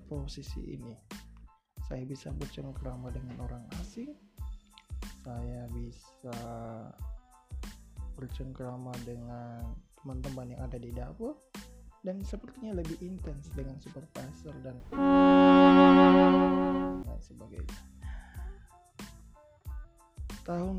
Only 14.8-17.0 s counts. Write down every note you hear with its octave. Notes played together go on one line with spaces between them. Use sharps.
F#3 C#4